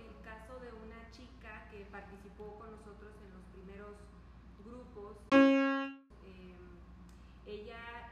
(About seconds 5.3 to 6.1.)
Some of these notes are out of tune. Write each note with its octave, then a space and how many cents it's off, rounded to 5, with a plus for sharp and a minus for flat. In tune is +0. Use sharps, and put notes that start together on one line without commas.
C#4 -35